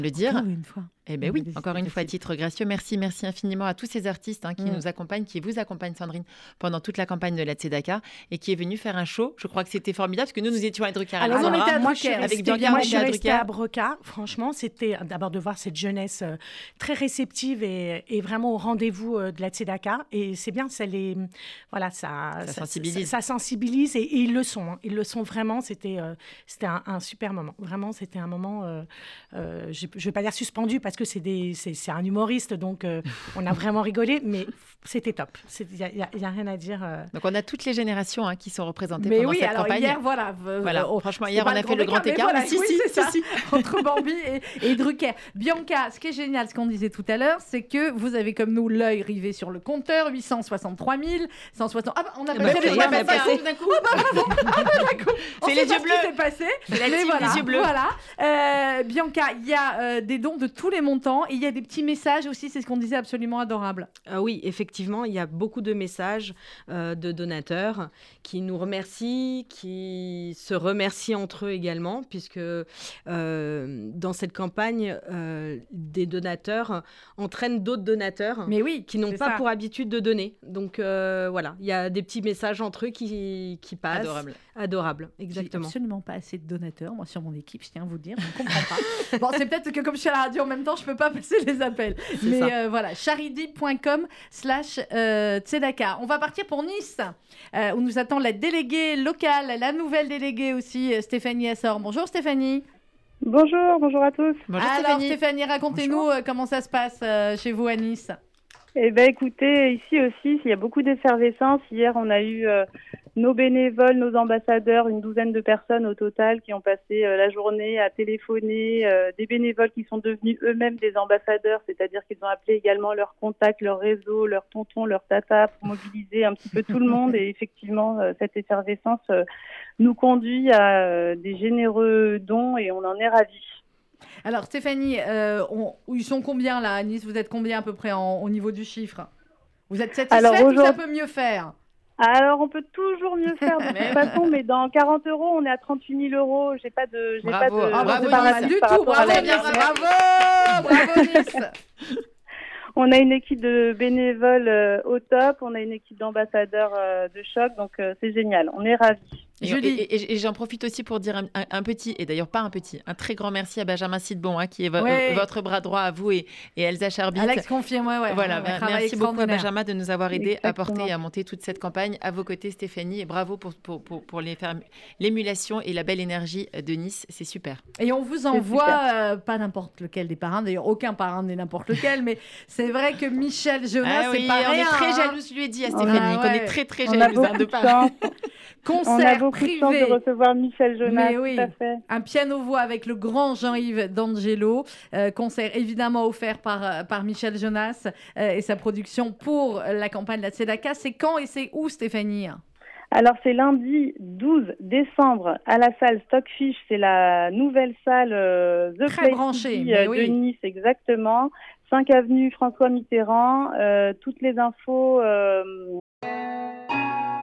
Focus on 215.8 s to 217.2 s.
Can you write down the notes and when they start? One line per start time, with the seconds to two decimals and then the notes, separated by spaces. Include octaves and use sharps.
216.03 A3 B3
216.69 B2 C#4 F#4 G#5 A#5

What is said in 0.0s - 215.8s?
le dire. Encore une fois. Eh bien oui, encore une fois à titre gracieux. Merci, merci infiniment à tous ces artistes hein, qui Mm. nous accompagnent, qui vous accompagnent, Sandrine, pendant toute la campagne de la Tzedaka et qui est venu faire un show. Je crois que c'était formidable parce que nous, nous étions à Drucker. Alors, on était à moi, Drucker. avec Bianca, moi, je était suis à restée à Broca. Franchement, c'était d'abord de voir cette jeunesse euh, très réceptive et, et vraiment au rendez-vous euh, de la Tzedaka. Et c'est bien, ça les, voilà, ça, Ça sensibilise. Ça, ça sensibilise et, et ils le sont. hein. Ils le sont vraiment. C'était, euh, c'était un, un super moment. Vraiment, c'était un moment. euh, euh, je, je vais pas dire suspendu parce que c'est des, c'est, c'est un humoriste, donc euh, on a vraiment rigolé, mais c'était top. Il y a, rien à dire. euh. Donc on a toutes les générations hein, qui sont représentées Mais pendant oui, cette alors campagne. hier, voilà. Voilà. oh, Franchement, hier, on a fait le grand écart. voilà, Mais si, oui, si, c'est si, ça, si. entre Bambi et, et Drucker. Bianca, ce qui est génial, ce qu'on disait tout à l'heure, c'est que vous avez comme nous l'œil rivé sur le compteur, 863 000, 160. Ah bah, on a bah, passé les on a passé passé. tout d'un coup. Ah bah bravo. Ah bah, d'accord. On C'est les yeux bleus. passé. C'est des yeux bleus. Voilà. Euh, Bianca, il y a des dons de tous les montants et il y a des petits messages aussi, c'est ce qu'on disait absolument adorable. Ah oui, effectivement, il y a beaucoup de messages euh, de donateurs qui nous remercient, qui se remercient entre eux également, puisque euh, dans cette campagne, euh, des donateurs entraînent d'autres donateurs Mais oui, qui n'ont pas ça. pour habitude de donner. Donc euh, voilà, il y a des petits messages entre eux qui, qui passent. Adorable. Adorable, exactement. absolument pas assez de donateurs, moi, sur mon équipe, je tiens à vous dire, je ne comprends pas. bon, c'est peut-être que comme je suis à la radio en même temps, je peux pas passer les appels. Mais euh, voilà, charidi.com slash euh, tzedaka. On va partir pour Nice, euh, où nous attend la déléguée locale, la nouvelle déléguée aussi, Stéphanie Assor. Bonjour Stéphanie. Bonjour, bonjour à tous. Alors Stéphanie, racontez-nous euh, comment ça se passe euh, chez vous à Nice? Eh ben, écoutez, ici aussi, il y a beaucoup d'effervescence. Hier, on a eu euh, nos bénévoles, nos ambassadeurs, une douzaine de personnes au total qui ont passé euh, la journée à téléphoner, euh, des bénévoles qui sont devenus eux-mêmes des ambassadeurs, c'est-à-dire qu'ils ont appelé également leurs contacts, leur réseau, leurs tontons, leurs tatas pour mobiliser un petit peu tout le monde. Et effectivement, cette effervescence nous conduit à des généreux dons et on en est ravis. Alors Stéphanie, euh, on- ils sont combien là à Nice? Vous êtes combien à peu près en- au niveau du chiffre? Vous êtes satisfaite Alors, ou ça peut mieux faire? Alors, on peut toujours mieux faire de Mais toute façon, mais dans 40 euros, on est à 38 000 euros. J'ai pas de, j'ai pas de, Ah, de bravo. Du tout, bravo, bravo, bravo, Nice. On a une équipe de bénévoles euh, au top, on a une équipe d'ambassadeurs euh, de choc, donc euh, c'est génial. On est ravis. Et, et- et- et j'en profite aussi pour dire un, un- un petit, et d'ailleurs pas un petit, un très grand merci à Benjamin Sidbon, hein, qui est vo- Ouais. votre bras droit à vous et, et Elsa Charbit. Alex confirme, ouais, ouais. Voilà, Ouais, merci beaucoup à. Benjamin de nous avoir aidés à porter et à monter toute cette campagne. À vos côtés, Stéphanie, et bravo pour, pour, pour, pour les faire- l'émulation et la belle énergie de Nice. C'est super. Et on vous envoie euh, pas n'importe lequel des parrains, d'ailleurs aucun parrain n'est n'importe lequel, mais c'est vrai que Michel Jonas, Ah c'est oui, pas on est très hein. jaloux, je lui ai dit à Stéphanie, qu'on est très très jaloux hein, de chance. Concert beaucoup privé. de recevoir Michel Jonas. Mais oui, tout à fait. un piano-voix avec le grand Jean-Yves D'Angelo, euh, concert évidemment offert par, euh, par Michel Jonas euh, et sa production pour la campagne de la Tzedaka. C'est quand et c'est où Stéphanie? Alors c'est lundi 12 décembre à la salle Stockfish, c'est la nouvelle salle euh, The Très branchée, City, mais euh, de oui. Nice exactement. 5 avenue François Mitterrand. Toutes les infos